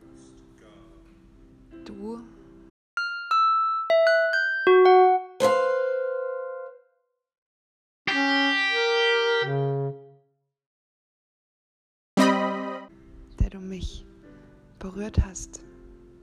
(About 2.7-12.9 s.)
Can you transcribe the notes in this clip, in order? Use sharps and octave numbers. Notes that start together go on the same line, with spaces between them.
F6
E6
E5
F#6
G6
F#4
F#5
B4 C5 D#5 F5
C#4 G4
A#4
C#3
G3 C4 D#5 B5